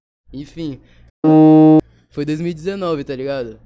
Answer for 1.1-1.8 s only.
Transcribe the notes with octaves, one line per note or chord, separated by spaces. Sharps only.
D#3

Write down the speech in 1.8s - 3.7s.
foi 2019, tá ligado?